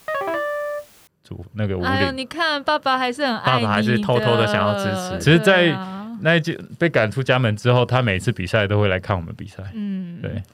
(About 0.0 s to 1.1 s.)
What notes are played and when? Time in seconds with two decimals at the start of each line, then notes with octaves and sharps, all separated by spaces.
0.08 D#5
0.15 C#5
0.21 G4
0.27 E4
0.34 D5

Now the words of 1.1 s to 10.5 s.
主那个五哎呦，岭。你看，爸爸还是很爱你爸爸还是偷偷的想要支持。只是在那一届被赶出家门之后，他每次比赛都会来看我们比赛，嗯，对。